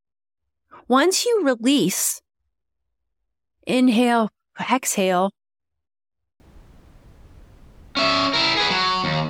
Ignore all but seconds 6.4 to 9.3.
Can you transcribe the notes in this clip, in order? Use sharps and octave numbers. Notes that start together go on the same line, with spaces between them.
C#4 E5
E4 A#4
G#4 B4
F#3
D#2